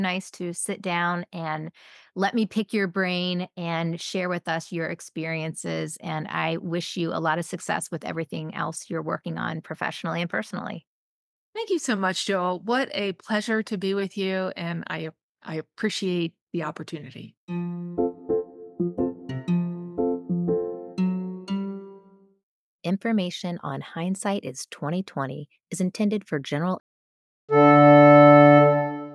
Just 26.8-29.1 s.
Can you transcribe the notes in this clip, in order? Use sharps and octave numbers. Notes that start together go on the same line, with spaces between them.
D3 A4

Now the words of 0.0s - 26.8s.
nice to sit down and let me pick your brain and share with us your experiences. And I wish you a lot of success with everything else you're working on professionally and personally. Thank you so much, Joel. What a pleasure to be with you. And I, I appreciate the opportunity. Information on hindsight is 2020 is intended for general